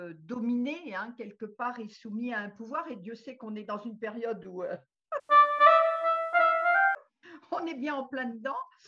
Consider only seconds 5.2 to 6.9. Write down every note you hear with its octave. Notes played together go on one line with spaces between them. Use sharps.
D5
D5
E5
E5
F5
E5
F5
G5